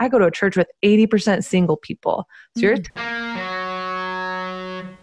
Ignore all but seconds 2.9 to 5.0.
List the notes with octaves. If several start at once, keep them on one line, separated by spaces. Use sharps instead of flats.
A#3
F#3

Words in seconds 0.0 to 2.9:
I go to a church with 80% single people. So you're Mm.